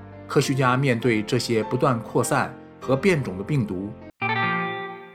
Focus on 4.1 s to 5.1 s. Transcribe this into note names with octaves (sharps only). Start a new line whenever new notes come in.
A#2 G4
A4
G4
F3